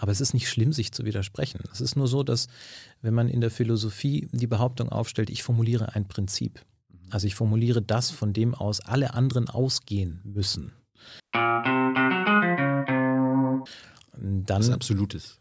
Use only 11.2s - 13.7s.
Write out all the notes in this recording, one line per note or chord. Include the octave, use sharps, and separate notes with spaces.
A#2
C3
C3
F#3
G#3
F3
C#3
C3